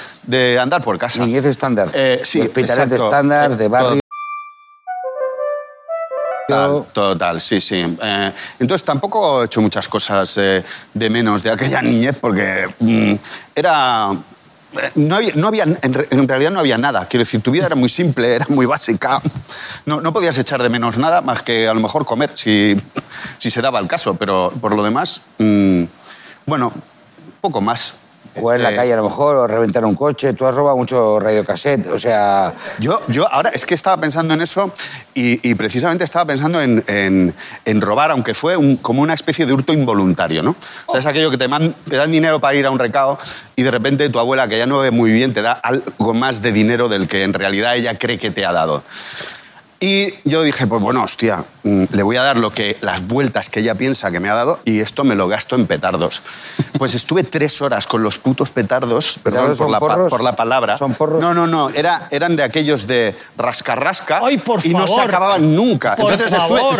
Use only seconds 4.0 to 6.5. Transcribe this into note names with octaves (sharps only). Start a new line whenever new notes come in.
D6
F#5
C5
D5
C5
D5
E5
C5
D5
E5
F#5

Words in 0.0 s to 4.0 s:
de andar por casa. Niñez estándar. Eh, sí, Hospitales de estándar, de barrio.